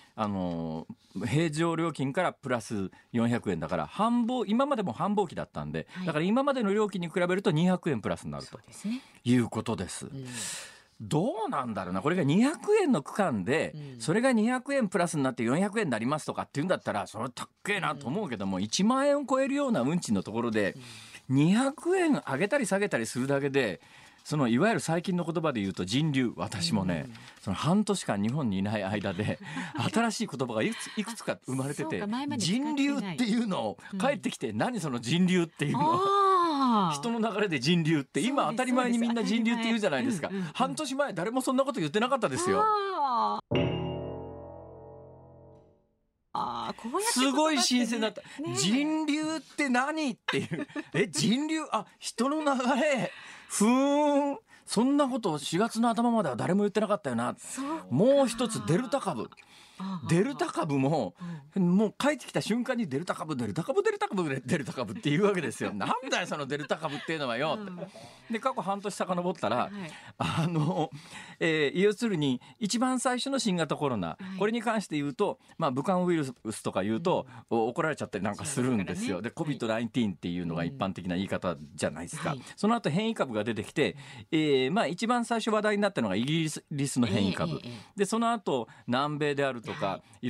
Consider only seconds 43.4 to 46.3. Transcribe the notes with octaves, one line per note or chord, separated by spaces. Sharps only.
F1 E3 F#4 F7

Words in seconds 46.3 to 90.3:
すごい新鮮だった、ね、人流って何？っていう。え人流？あ人の流れ。ふーんそんなこと4月の頭までは誰も言ってなかったよな。もう一つデルタ株。デルタ株も、もう帰ってきた瞬間にデルタ株、デルタ株、デルタ株、デルタ株っていうわけですよ。なんだよ、そのデルタ株っていうのはよ。で、過去半年遡ったら、あの、えー、要するに、一番最初の新型コロナ、これに関して言うと、まあ、武漢ウイルスとか言うと、怒られちゃったりなんかするんですよ。で、COVID-19 っていうのが一般的な言い方じゃないですか。その後変異株が出てきて、えー、まあ、一番最初話題になったのがイギリスの変異株。で、その後、南米であるとか、い。